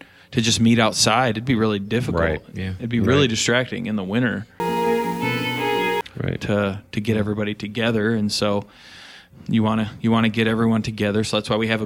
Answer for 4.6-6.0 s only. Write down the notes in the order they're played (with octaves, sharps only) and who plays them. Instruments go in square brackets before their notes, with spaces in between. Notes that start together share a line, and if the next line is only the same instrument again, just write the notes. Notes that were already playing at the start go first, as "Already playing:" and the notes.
Already playing: [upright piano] F3 [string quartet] G#4 A#4
[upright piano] A#3
A#3
F3
[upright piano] B2 [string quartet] A4 B4
[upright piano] D4
[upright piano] D4 [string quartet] G#4 A#4
[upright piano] F#3